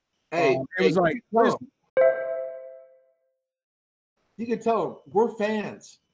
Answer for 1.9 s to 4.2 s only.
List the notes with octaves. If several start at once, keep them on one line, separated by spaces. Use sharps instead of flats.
C5 E5